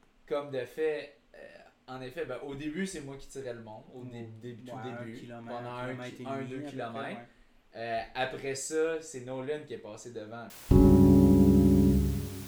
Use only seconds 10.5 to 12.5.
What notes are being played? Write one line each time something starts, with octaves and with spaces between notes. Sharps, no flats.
C#2 G2 C#3 F#3